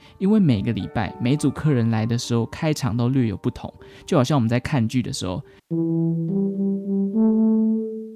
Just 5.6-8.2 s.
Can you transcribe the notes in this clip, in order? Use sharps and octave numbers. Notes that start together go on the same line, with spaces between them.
E3
G3
G3
G3
A3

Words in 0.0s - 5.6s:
因为每个礼拜每组客人来的时候，开场都略有不同，就好像我们在看剧的时候，